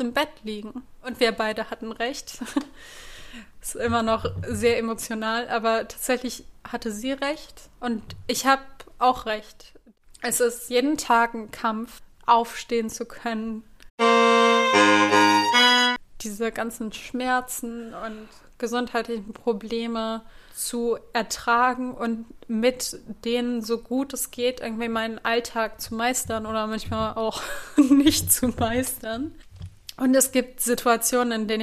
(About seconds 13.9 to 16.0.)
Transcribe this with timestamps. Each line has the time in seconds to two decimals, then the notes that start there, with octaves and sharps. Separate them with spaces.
14.00 A#3 C5
14.73 G#2
15.11 G#2 A#5
15.53 B3 B5 G#6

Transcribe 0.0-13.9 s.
im Bett liegen. Und wir beide hatten recht. ist immer noch sehr emotional, aber tatsächlich hatte sie recht und ich habe auch recht. Es ist jeden Tag ein Kampf, aufstehen zu können,